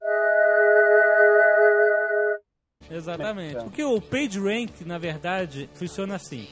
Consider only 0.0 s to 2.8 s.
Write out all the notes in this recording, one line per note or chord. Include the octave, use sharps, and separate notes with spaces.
G#4 D#5 E5 F#6